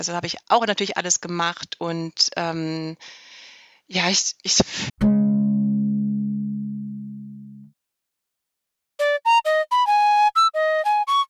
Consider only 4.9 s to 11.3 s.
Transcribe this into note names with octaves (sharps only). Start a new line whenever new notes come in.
C#3 G#3
D5
A#5
D#5
B5
G#5
E6
D#5
G#5
C#6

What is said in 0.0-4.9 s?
Also habe ich auch natürlich alles gemacht. Und ähm, ja, ich, ich